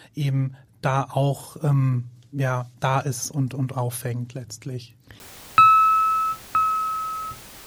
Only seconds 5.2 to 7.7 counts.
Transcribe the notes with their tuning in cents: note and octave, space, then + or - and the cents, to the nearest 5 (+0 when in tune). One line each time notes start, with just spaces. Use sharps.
E6 -25
E6 -40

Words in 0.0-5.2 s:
eben da auch ähm, ja da ist und und auffängt letztlich.